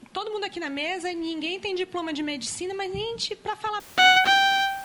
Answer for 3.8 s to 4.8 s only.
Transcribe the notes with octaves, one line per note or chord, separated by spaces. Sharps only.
F#5
G5